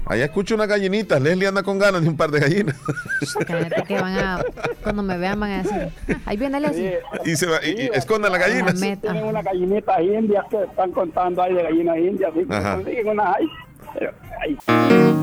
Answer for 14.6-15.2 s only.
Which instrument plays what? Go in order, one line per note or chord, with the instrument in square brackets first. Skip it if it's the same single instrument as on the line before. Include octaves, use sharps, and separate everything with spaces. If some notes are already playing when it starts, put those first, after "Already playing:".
[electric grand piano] A#2 [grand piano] D#4
[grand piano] C#4
[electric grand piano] F#3 A#3
[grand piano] D#3